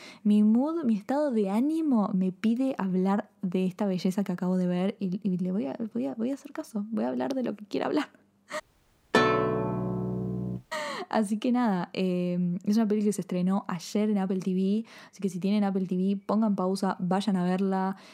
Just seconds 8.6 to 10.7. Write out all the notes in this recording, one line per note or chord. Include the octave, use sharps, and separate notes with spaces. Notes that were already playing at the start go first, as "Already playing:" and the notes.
B1 D3 F#3 A3 A4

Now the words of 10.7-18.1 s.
Así que nada, eh, es una película que se estrenó ayer en Apple TV, así que si tienen Apple TV, pongan pausa, vayan a verla,